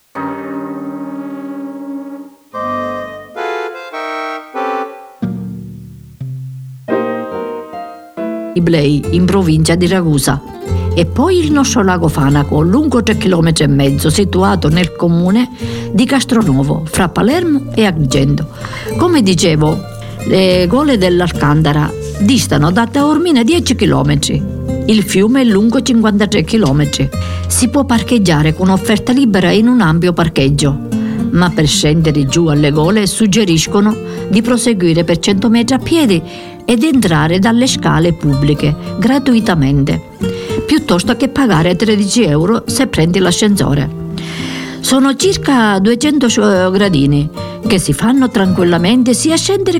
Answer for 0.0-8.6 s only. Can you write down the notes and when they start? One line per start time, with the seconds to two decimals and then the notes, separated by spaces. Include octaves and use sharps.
0.15 G2 D#3 C#4 D#4
2.54 G1 A3 B3 C5 D#5 D6
3.36 F4 F#4 G#4 A4 B4 F5
3.74 C5 F5
3.93 D#4 A#4 E5 G5 C#6
4.55 C4 C#4 G4 A4 B4
5.22 D2 A#2 F#3 A#3
6.20 C3
6.88 A#2 A#3 D#4 G4 C5 D#5
7.31 B3 F#4 A#4
7.73 F5
8.17 A3 E4 B4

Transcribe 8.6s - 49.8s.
Iblei in provincia di Ragusa. E poi il nostro lago Fanaco, lungo 3 km situato nel comune di Castronovo, fra Palermo e Agrigento. Come dicevo, le gole dell'Alcandara distano da Taormina 10 km. Il fiume è lungo 53 km. Si può parcheggiare con offerta libera in un ampio parcheggio ma per scendere giù alle gole suggeriscono di proseguire per 100 metri a piedi ed entrare dalle scale pubbliche gratuitamente, piuttosto che pagare 13 euro se prendi l'ascensore. Sono circa 200 gradini che si fanno tranquillamente sia scendere